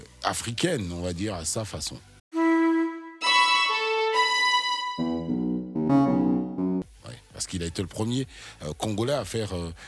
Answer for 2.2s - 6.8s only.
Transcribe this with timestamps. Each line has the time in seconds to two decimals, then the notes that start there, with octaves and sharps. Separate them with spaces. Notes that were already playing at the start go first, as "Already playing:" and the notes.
2.33 E4
3.23 B5 C#6 E6
3.70 A4
4.15 B5
4.98 E2
5.28 B1
5.75 D#2
5.89 C#3
6.06 B1
6.58 F#2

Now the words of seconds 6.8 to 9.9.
Ouais, parce qu'il a été le premier euh, Congolais à faire euh,